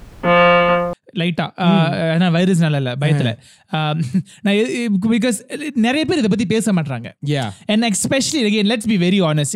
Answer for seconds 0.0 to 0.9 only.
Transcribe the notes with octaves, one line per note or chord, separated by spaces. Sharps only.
F3